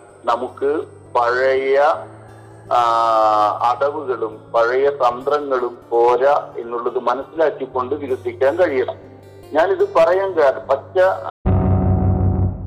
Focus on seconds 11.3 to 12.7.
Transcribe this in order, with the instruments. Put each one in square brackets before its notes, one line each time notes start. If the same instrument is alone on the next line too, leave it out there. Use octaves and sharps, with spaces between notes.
[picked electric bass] G1 C2 F#2